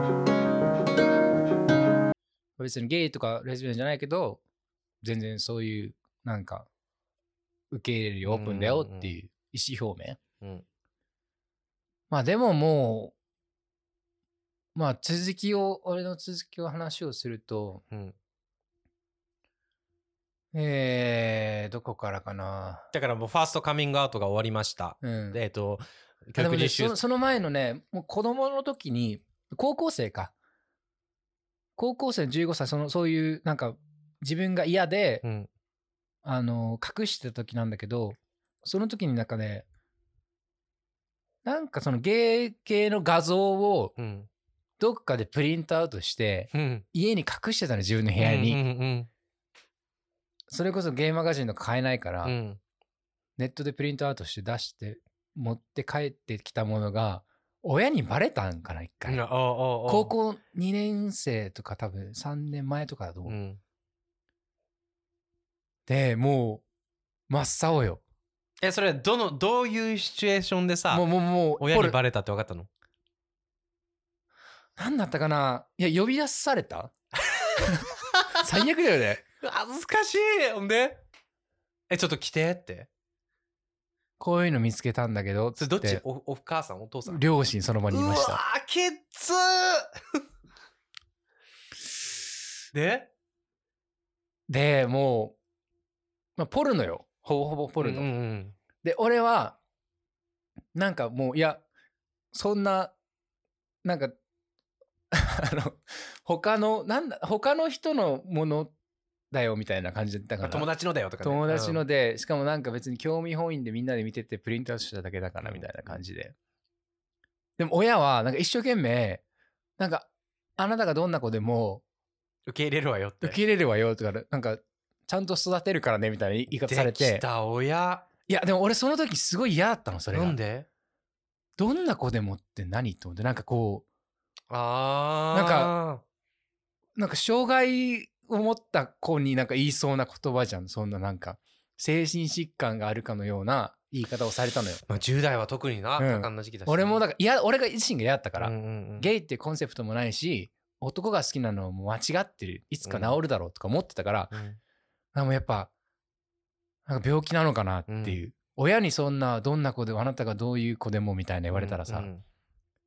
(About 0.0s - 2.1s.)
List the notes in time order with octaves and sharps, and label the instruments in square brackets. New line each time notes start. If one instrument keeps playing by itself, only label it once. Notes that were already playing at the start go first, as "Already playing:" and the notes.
Already playing: [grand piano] C#3 [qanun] B3
[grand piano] F#3
[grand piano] G#3 [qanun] C#4
[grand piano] D#4
D#3
F#3
[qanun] C#4
[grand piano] A#3 [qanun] D#4
[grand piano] F4
D#3
F#3
[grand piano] C#3 [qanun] D#4
[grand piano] G#3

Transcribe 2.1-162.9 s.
別にゲイとかレズビアンじゃないけど、全然そういう、なんか、受け入れるよ、オープンだよっていう意思表明。うん。まあでももう、まあ続きを、俺の続きを話をすると、うん。えー、どこからかな。だからもうファーストカミングアウトが終わりました。うん。で、えっと、あでもね教育実習そのその前のね、もう子供の時に、高校生か。高校生の15歳、その、そういう、なんか、自分が嫌で、うん。あの、隠してた時なんだけど、その時になんかね、なんかそのゲイ系の画像をうん。どっかでプリントアウトして、うん。家に隠してたの、自分の部屋に。うんうんそれこそゲイマガジンとか買えないから、うん。ネットでプリントアウトして出して、持って帰ってきたものが、親にバレたんかな、一回。うんああああ 高校2年生とか多分3年前とかだと思う。うん。で、もう、真っ青よ。え、それはどの、どういうシチュエーションでさもう、、もう、もう、親にバレたって分かったの？なんだったかな？いや、呼び出された？最悪だよね。恥ずかしい。ほんで？え、ちょっと来てって。こういうの見つけたんだけど、それどっち？おお母さん？お父さん？両親その場にいました。うわー、ケツで？で、もう、まあ、ポルノよ。ほぼほぼポルノ。うんうん。で、俺は、なんかもう、いや、そんな、なんか、あの、他の、なんだ、他の人のものだよみたいな感じだったから。友達のだよとかね。友達ので、しかもなんか別に興味本位でみんなで見ててプリントアウトしただけだからみたいな感じで。でも親はなんか一生懸命、なんか、あなたがどんな子でも受け入れるわよって。受け入れるわよとか、なんか、ちゃんと育てるからねみたいな言い方されでてき。た親。いや、でも俺その時すごい嫌だったの、それが。なんで？どんな子でもって何と思って、なんかこあー。なんか、う、なんか障害を持った子になんか言いそうな言葉じゃん。そんななんか、精神疾患があるかのような言い方をされたのよ。まあ、10代は特にな、うん多感な時期だし。俺もだから、いや、俺が自身が嫌だったから、うんうんうんゲイってコンセプトもないし、男が好きなのも間違ってる。いつか治るだろうとか思ってたから、うんでもやっぱ、なんか病気なのかなっていう。親にそんな、どんな子でも、あなたがどういう子でもみたいな言われたらさ、うん